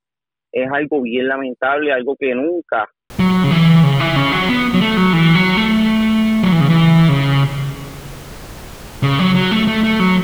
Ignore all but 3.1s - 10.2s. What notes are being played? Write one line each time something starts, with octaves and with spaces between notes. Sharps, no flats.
F#3
C#3
E3
C#3
E3
C#3
F#3
B3
F#3
A3
F#3
E3
F#3
A3
F#3
E3
C#3
E3
C#3
C#3
F#3
F#3
A3
A3
A3
F#3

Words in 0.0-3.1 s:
es algo bien lamentable, algo que nunca